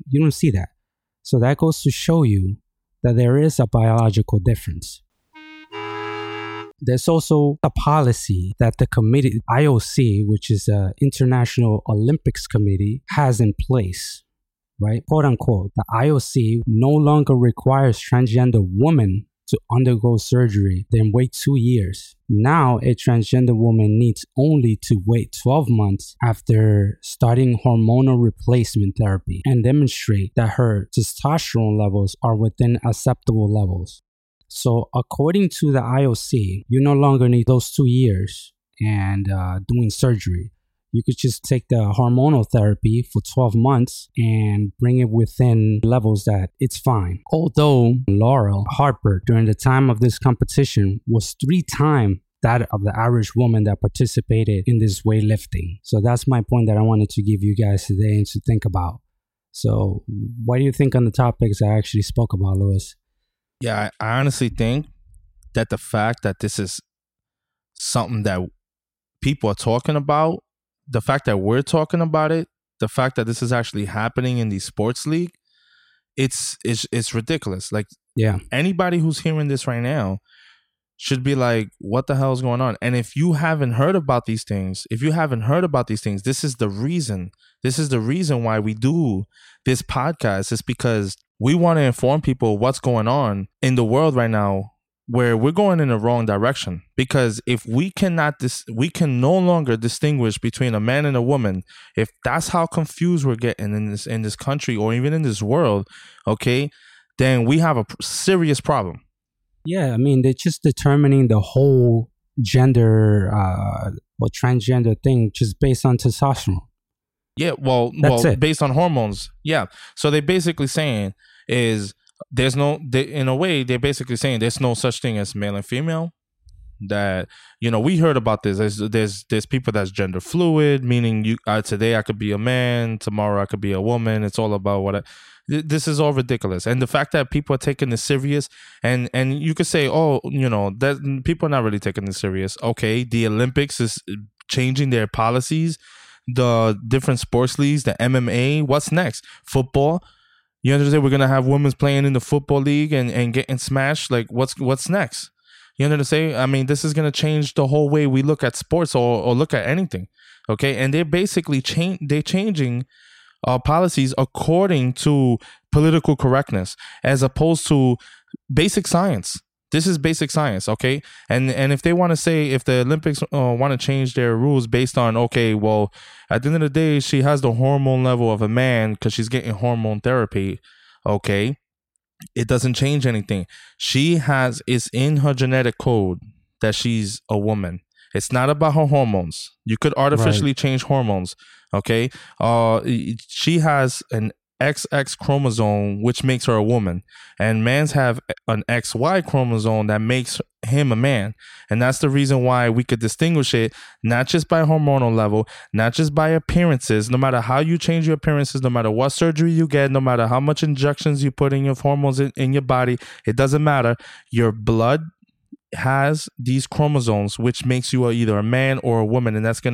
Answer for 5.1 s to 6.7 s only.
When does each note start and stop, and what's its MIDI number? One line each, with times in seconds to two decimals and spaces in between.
5.34 5.63 63
5.72 6.61 45
5.72 6.61 64
5.72 6.69 68
5.72 6.61 82